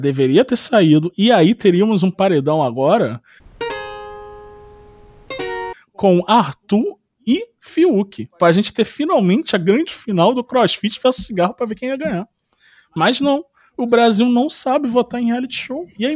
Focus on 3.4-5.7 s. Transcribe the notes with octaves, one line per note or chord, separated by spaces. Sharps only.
A#4
G#4 C5
C5
F#4 A#4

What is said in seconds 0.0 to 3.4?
deveria ter saído. E aí teríamos um paredão agora